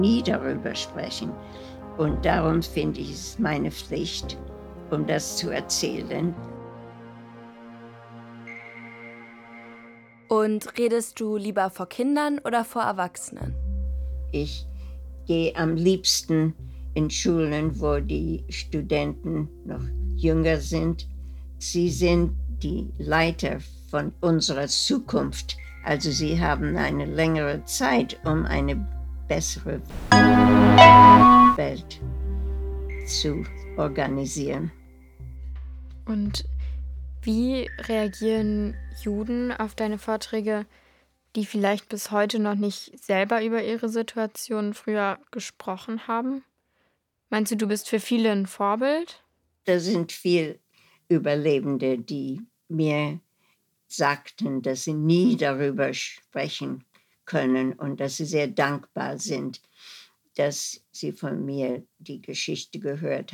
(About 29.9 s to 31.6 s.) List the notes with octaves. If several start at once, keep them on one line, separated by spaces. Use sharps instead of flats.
G#2 B3 G#6
E5 F#5 B5
C#6